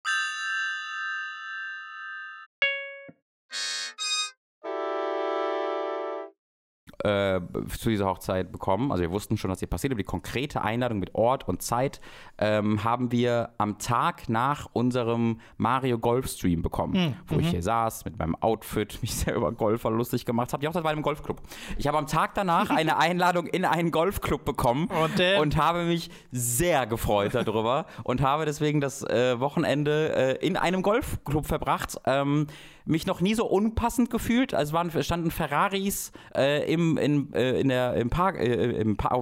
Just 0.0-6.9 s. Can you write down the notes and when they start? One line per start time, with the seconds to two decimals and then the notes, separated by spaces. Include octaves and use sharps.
0.05 D#6 E6 G6 A6 F7
2.62 C#5
3.52 B3 A4 C5 C#5 D#5
3.99 G#4 C5 D#6
4.63 E4 F#4 G4 A4 D5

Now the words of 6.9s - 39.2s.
äh, zu dieser Hochzeit bekommen. Also wir wussten schon, dass sie passiert, aber die konkrete Einladung mit Ort und Zeit ähm, haben wir am Tag nach unserem Mario Golf Stream bekommen, mhm. wo ich mhm. hier saß mit meinem Outfit, mich sehr über Golfer lustig gemacht habe. Die Hochzeit war einem Golfclub. Ich habe am Tag danach eine Einladung in einen Golfclub bekommen und, und habe mich sehr gefreut darüber und habe deswegen das äh, Wochenende äh, in einem Golfclub verbracht. Ähm, mich noch nie so unpassend gefühlt. Also waren, standen Ferraris äh, im, in, äh, in der, im, Park, äh, im pa